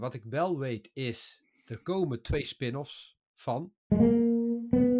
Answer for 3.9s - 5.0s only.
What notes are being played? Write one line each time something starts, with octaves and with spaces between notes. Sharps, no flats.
G#3
A#3
B3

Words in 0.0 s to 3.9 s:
Wat ik wel weet is, er komen twee spin-offs van.